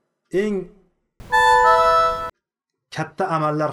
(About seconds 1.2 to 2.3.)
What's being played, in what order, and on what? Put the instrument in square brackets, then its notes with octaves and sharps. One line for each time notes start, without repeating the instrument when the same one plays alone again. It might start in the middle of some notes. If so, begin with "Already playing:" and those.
[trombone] B4 [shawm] A5
[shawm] E5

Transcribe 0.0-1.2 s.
eng